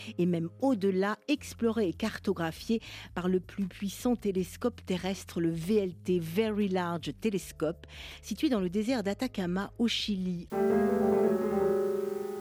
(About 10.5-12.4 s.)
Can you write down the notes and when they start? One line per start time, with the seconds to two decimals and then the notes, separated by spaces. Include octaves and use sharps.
10.52 G3 A3
10.70 G#3 A#3
10.87 A3 B3
10.99 G3 A3
11.11 G3 A3
11.23 F#3 G#3
11.41 G#3
11.51 G3
11.60 F#3 G#3